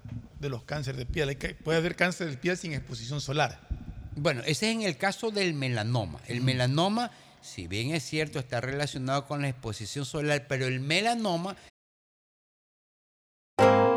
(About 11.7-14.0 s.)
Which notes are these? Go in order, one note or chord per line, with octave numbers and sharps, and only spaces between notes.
G#2 A#3 C4 E4 A#4 G5